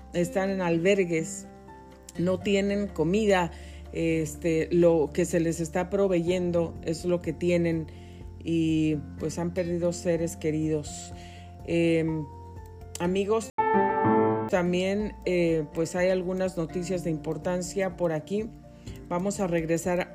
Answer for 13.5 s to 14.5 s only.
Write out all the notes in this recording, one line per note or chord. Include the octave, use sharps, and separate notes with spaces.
A4
G3 G4
A4
A2